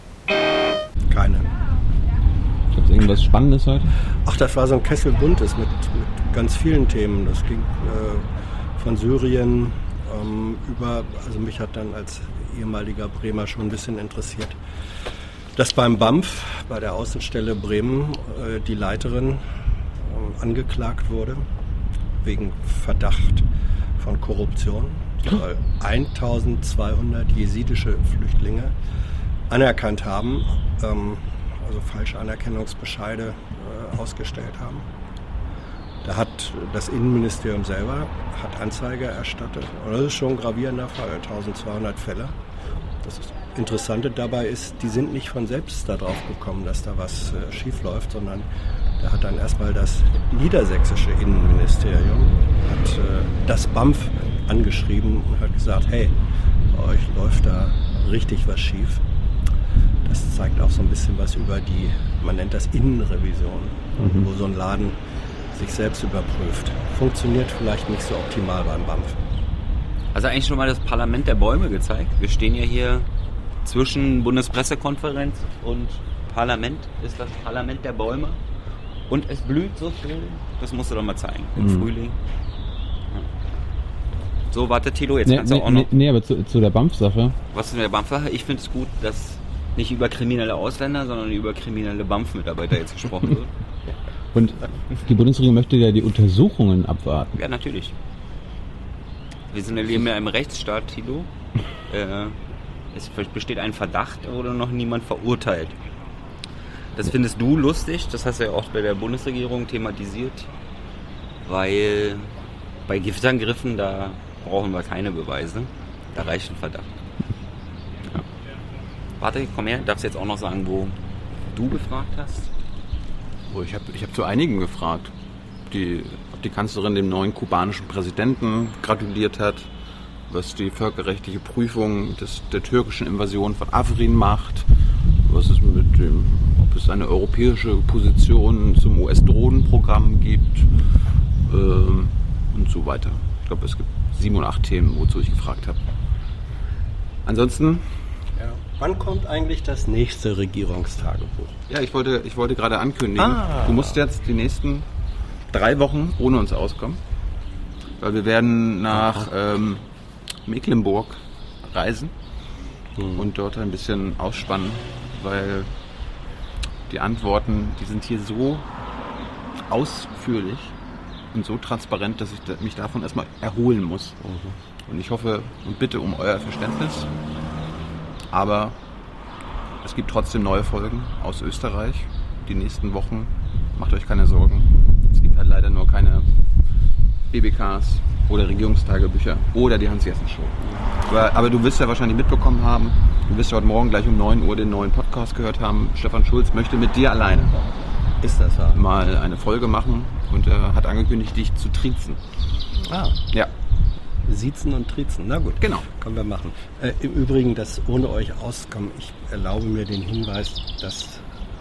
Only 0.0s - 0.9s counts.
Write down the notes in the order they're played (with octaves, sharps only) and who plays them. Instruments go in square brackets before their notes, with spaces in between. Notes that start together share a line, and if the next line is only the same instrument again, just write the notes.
[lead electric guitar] D#3 G3 [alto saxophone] D#5